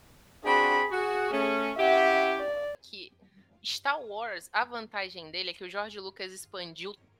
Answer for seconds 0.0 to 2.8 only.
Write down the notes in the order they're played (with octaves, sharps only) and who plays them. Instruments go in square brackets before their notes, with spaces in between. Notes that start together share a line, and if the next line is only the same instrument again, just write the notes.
[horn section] C4 D4 F#4 [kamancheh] G#4 B5
[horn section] F#4 [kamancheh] G#4
[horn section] A3 C#4
[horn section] C#4 E4 G4 [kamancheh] E5 F#5
[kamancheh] D5